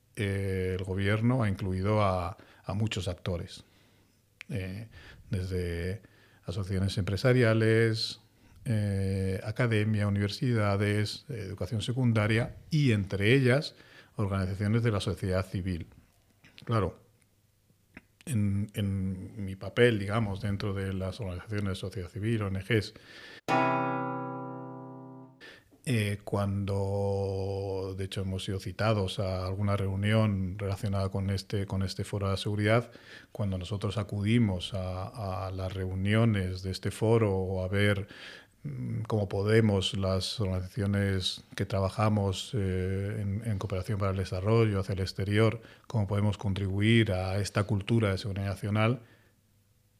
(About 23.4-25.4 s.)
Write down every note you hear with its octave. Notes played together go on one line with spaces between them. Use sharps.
C3 E3 C#4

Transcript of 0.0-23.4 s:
eh, el gobierno ha incluido a, muchos actores, desde asociaciones empresariales, eh, academia, universidades, educación secundaria y entre ellas organizaciones de la sociedad civil. Claro, en, mi papel, digamos, dentro de las organizaciones de sociedad civil, ONGs,